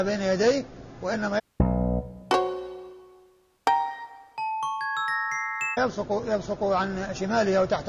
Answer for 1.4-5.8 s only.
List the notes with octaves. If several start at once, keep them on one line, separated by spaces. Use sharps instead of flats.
B1
F#4 C5 C#5
G5 A#5
A5
C#6
G#6
E6
A#6
C7
E7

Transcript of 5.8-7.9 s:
يبصق يبصق عن شماله أو تحت